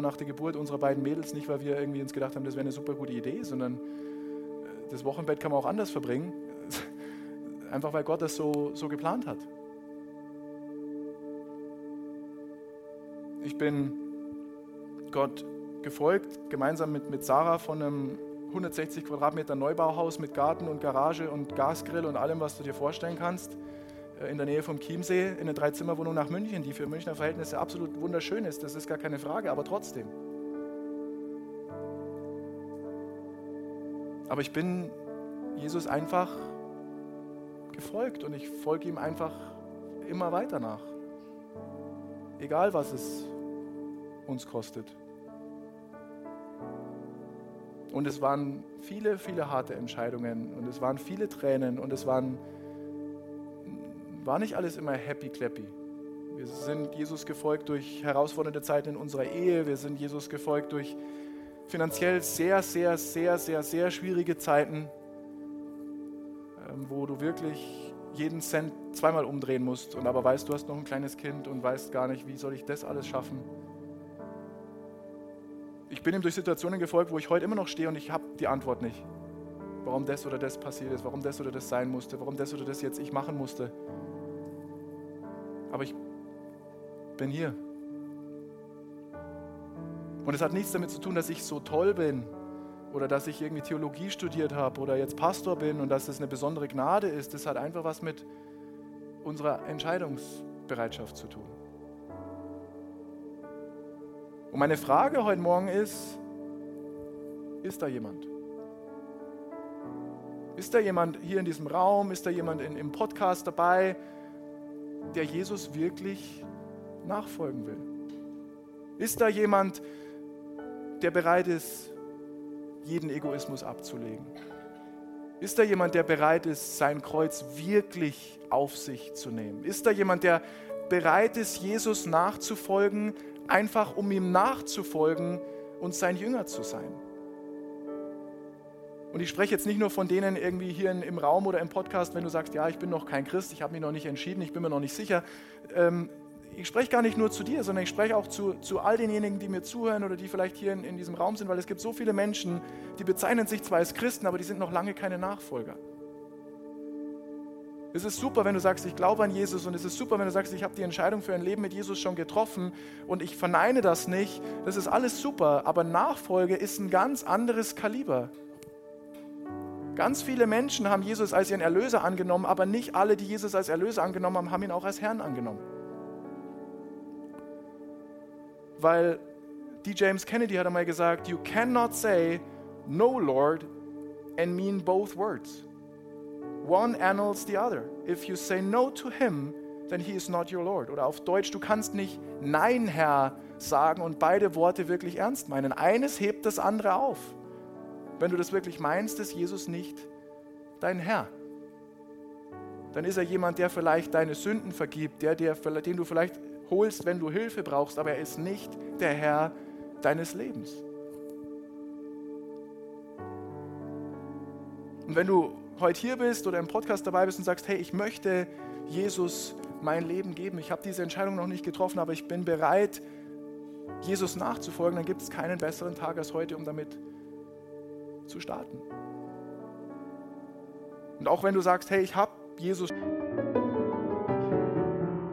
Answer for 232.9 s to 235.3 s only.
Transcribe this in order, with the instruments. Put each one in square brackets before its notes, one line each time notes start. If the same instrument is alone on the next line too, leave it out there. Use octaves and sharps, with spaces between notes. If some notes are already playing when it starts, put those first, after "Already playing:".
Already playing: [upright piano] G3 D4 D5
D#4 D#5
G3
D4 D5
A#2
C#4 C#5
A#2 B3 B4
A3 A4
G3
A3 A4
G3
G#3 G#4
C3 G3 G4
F#3 A3 F#4
E2 F#3 F#4
F3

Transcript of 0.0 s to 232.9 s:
nach der Geburt unserer beiden Mädels, nicht weil wir irgendwie uns gedacht haben, das wäre eine super gute Idee, sondern äh, das Wochenbett kann man auch anders verbringen. Einfach weil Gott das so, so geplant hat. Ich bin Gott gefolgt, gemeinsam mit, mit Sarah von einem 160 Quadratmeter Neubauhaus mit Garten und Garage und Gasgrill und allem, was du dir vorstellen kannst, in der Nähe vom Chiemsee, in eine Dreizimmerwohnung nach München, die für Münchner Verhältnisse absolut wunderschön ist. Das ist gar keine Frage, aber trotzdem. Aber ich bin Jesus einfach gefolgt und ich folge ihm einfach immer weiter nach. Egal was es uns kostet. Und es waren viele, viele harte Entscheidungen und es waren viele Tränen und es waren, war nicht alles immer happy clappy. Wir sind Jesus gefolgt durch herausfordernde Zeiten in unserer Ehe. Wir sind Jesus gefolgt durch finanziell sehr, sehr, sehr, sehr, sehr schwierige Zeiten, ähm, wo du wirklich jeden Cent zweimal umdrehen musst und aber weißt, du hast noch ein kleines Kind und weißt gar nicht, wie soll ich das alles schaffen ich bin ihm durch Situationen gefolgt, wo ich heute immer noch stehe und ich habe die Antwort nicht. Warum das oder das passiert ist, warum das oder das sein musste, warum das oder das jetzt ich machen musste. Aber ich bin hier. Und es hat nichts damit zu tun, dass ich so toll bin oder dass ich irgendwie Theologie studiert habe oder jetzt Pastor bin und dass es eine besondere Gnade ist. Das hat einfach was mit unserer Entscheidungsbereitschaft zu tun. Und meine Frage heute Morgen ist, ist da jemand? Ist da jemand hier in diesem Raum? Ist da jemand in, im Podcast dabei, der Jesus wirklich nachfolgen will? Ist da jemand, der bereit ist, jeden Egoismus abzulegen? Ist da jemand, der bereit ist, sein Kreuz wirklich auf sich zu nehmen? Ist da jemand, der bereit ist, Jesus nachzufolgen, einfach um ihm nachzufolgen und sein Jünger zu sein. Und ich spreche jetzt nicht nur von denen irgendwie hier im Raum oder im Podcast, wenn du sagst, ja, ich bin noch kein Christ, ich habe mich noch nicht entschieden, ich bin mir noch nicht sicher. Ähm, ich spreche gar nicht nur zu dir, sondern ich spreche auch zu, zu all denjenigen, die mir zuhören oder die vielleicht hier in, in diesem Raum sind, weil es gibt so viele Menschen, die bezeichnen sich zwar als Christen, aber die sind noch lange keine Nachfolger. Es ist super, wenn du sagst, ich glaube an Jesus und es ist super, wenn du sagst, ich habe die Entscheidung für ein Leben mit Jesus schon getroffen und ich verneine das nicht. Das ist alles super, aber Nachfolge ist ein ganz anderes Kaliber. Ganz viele Menschen haben Jesus als ihren Erlöser angenommen, aber nicht alle, die Jesus als Erlöser angenommen haben, haben ihn auch als Herrn angenommen. Weil D. James Kennedy hat einmal gesagt, you cannot say no Lord and mean both words. One annuls the other. If you say no to him, then he is not your Lord. Oder auf Deutsch, du kannst nicht Nein, Herr sagen und beide Worte wirklich ernst meinen. Eines hebt das andere auf. Wenn du das wirklich meinst, ist Jesus nicht dein Herr. Dann ist er jemand, der vielleicht deine Sünden vergibt, der, der, den du vielleicht holst, wenn du Hilfe brauchst, aber er ist nicht der Herr deines Lebens. Und wenn du heute hier bist oder im Podcast dabei bist und sagst, hey, ich möchte Jesus mein Leben geben, ich habe diese Entscheidung noch nicht getroffen, aber ich bin bereit, Jesus nachzufolgen, dann gibt es keinen besseren Tag als heute, um damit zu starten. Und auch wenn du sagst, hey, ich habe Jesus